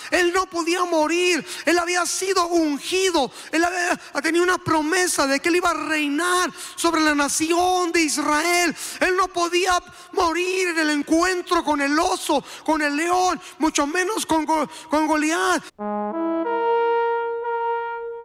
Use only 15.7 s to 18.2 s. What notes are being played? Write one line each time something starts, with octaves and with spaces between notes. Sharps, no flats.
G#3
E4
A#4
A#4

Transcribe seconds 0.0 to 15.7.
Él no podía morir. Él había sido ungido. Él había, tenía una promesa de que él iba a reinar sobre la nación de Israel. Él no podía morir en el encuentro con el oso, con el león, mucho menos con, con Goliat